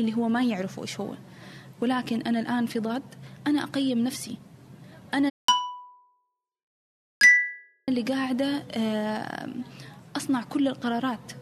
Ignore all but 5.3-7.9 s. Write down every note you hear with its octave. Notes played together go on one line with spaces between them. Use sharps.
B5
G#6 B6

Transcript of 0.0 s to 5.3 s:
اللي هو ما يعرفوا إيش هو. ولكن أنا الآن في ضاد أنا أقيم نفسي. أنا